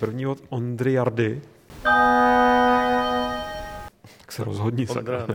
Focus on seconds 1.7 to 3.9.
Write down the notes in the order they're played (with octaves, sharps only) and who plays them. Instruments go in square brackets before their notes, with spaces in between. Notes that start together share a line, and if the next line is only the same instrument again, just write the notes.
[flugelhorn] B3 [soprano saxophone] D#5 [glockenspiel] G#5 D#6 G6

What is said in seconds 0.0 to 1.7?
První od Ondry Jardy,